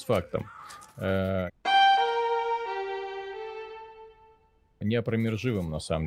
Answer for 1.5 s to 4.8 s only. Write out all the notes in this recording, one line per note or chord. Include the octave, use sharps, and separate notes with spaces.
G5
A#4
G4
A4